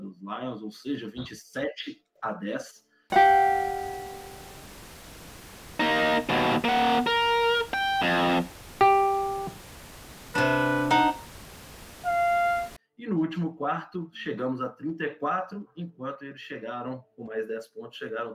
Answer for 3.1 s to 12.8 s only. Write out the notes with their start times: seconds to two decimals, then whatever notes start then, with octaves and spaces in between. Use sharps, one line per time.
3.12 G4 F5 F#5
5.80 A#3 D#4
6.29 D#2 B2
6.64 A#3 F#5
7.07 A#4
7.74 G5
8.02 F2
8.81 G4
10.35 C3 D4 B4
10.91 D4 D#4 F#5
12.06 F5